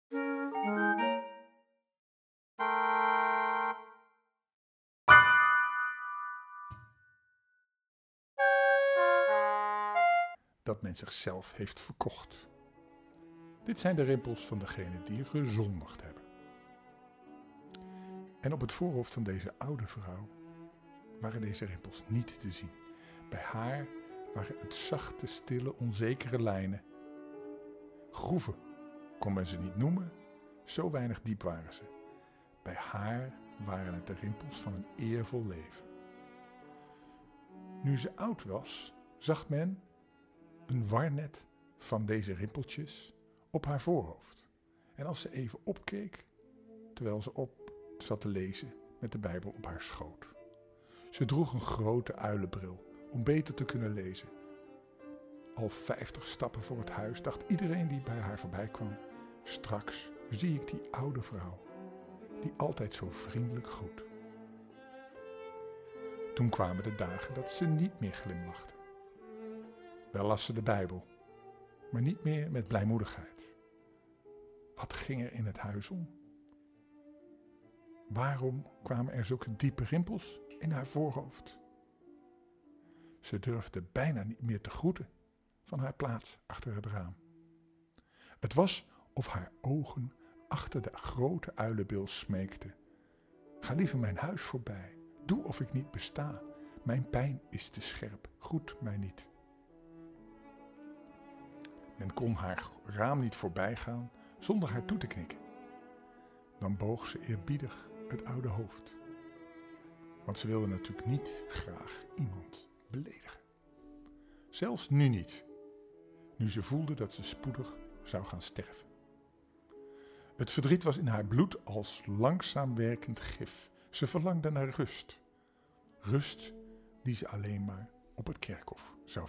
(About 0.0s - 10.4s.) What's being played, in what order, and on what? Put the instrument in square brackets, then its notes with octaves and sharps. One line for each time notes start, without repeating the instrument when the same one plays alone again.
[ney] C#4 [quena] A#4
[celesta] A4 G5 [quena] A#5
[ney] G#3 [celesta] F6 C#7
[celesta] E4 G#5 [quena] G6
[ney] A#3 [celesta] C#5 D7 [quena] A#5
[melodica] A3 A#4 G5 C6
[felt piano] B5 D6 D#6 F#6 A6 C7
[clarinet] C#5 [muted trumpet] G5
[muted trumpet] F4
G#3
[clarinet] F5